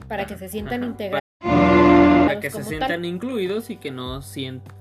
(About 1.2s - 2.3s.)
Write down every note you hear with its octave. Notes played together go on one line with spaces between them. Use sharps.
E2 B2 F#3 D4 F4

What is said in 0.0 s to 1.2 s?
Para que se sientan integrados.